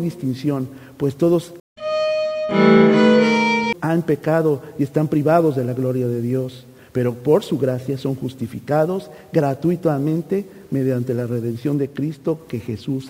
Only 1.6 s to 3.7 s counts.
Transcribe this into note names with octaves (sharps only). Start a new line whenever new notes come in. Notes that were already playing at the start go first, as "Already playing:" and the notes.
D#5
E3 G3 A3
D#3 A3 B4
A#4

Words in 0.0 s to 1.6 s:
distinción, pues todos